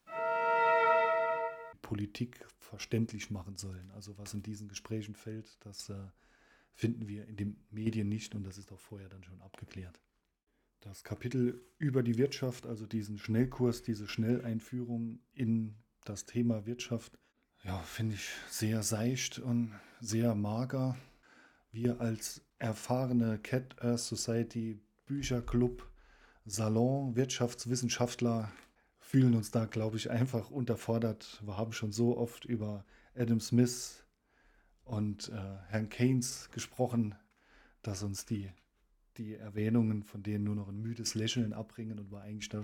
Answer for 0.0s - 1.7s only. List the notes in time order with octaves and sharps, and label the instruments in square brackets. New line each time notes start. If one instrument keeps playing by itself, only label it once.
[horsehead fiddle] A#4 E5